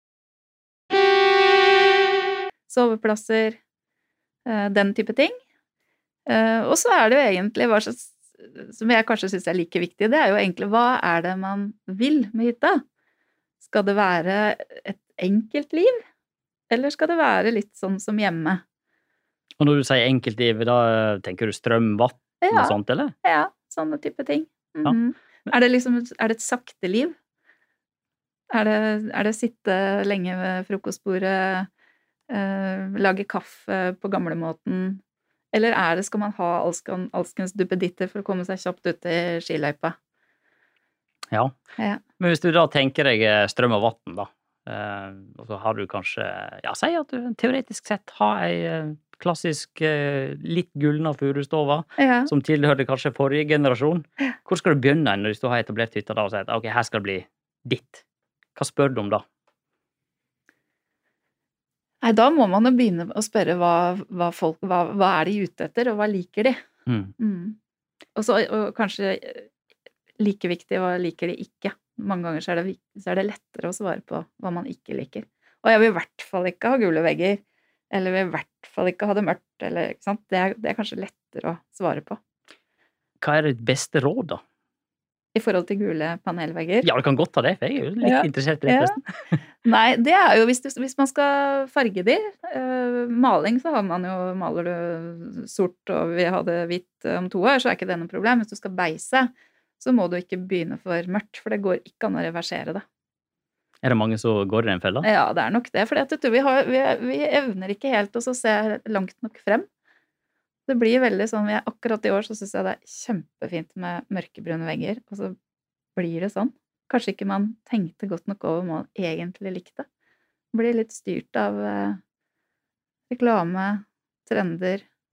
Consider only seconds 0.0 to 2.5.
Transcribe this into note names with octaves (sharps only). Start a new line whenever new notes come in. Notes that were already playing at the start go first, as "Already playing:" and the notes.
F#4 G4